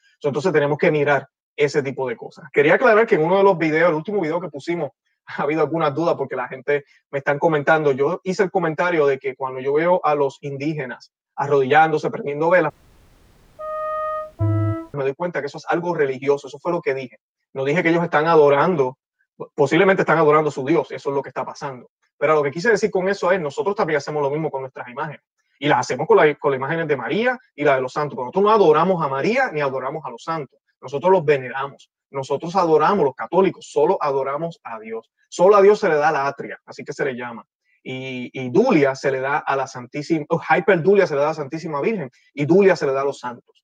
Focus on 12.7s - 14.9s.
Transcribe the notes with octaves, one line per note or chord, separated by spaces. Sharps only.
D#5
G#2 E4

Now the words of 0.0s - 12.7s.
Entonces tenemos que mirar ese tipo de cosas. Quería aclarar que en uno de los videos, el último video que pusimos, ha habido algunas dudas porque la gente me están comentando. Yo hice el comentario de que cuando yo veo a los indígenas arrodillándose, prendiendo velas,